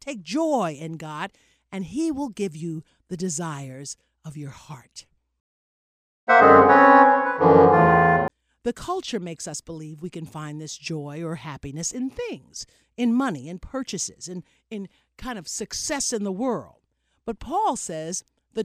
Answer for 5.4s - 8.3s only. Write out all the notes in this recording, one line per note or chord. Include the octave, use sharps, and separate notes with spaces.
A#3 C5 E5 F#5
F#2 D3 G#3 C4 G#4
C4 C#4 B4 C#5
B4
F#2 D3 E3 F3
E2 A2 F4